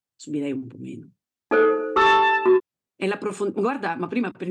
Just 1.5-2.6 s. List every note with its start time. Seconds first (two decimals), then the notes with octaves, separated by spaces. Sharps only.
1.51 D#4 A4 C5
1.96 G4 A5 E6
2.46 F#4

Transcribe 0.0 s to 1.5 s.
subirei un po' meno.